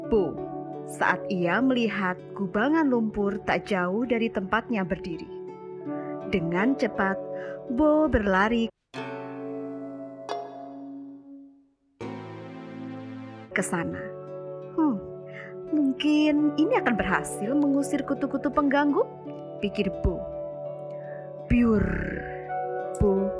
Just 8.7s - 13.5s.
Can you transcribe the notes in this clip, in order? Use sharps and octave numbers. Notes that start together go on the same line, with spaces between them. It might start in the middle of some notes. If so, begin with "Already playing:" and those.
C3 F#3 C#4 A4 E5
G#4 F5
A2 E3 C4 F#4 A#4